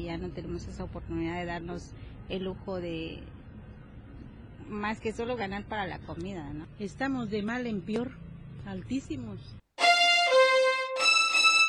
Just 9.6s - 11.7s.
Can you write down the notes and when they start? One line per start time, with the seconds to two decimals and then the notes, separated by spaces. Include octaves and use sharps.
9.81 F5
10.31 C5
10.99 E6
11.33 E6